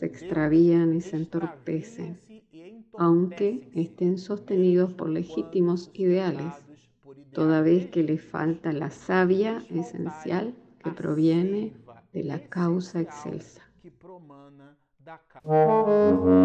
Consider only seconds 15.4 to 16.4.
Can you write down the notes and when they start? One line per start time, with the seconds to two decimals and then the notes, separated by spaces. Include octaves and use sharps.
15.47 D#3
15.65 A3
15.83 G#3
16.00 F#2
16.18 F#2